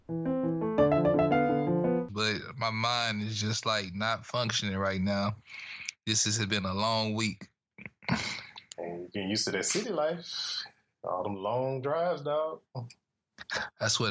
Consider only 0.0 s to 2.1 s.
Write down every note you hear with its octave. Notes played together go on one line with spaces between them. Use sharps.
E3
C4
E3
A3
D3 D5
E5
F3
D5
D3 E5
B3 F5
D3
F3
B3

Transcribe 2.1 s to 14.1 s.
but my mind is just like not functioning right now. This has been a long week. And you're getting used to that city life. All them long drives, dog. I swear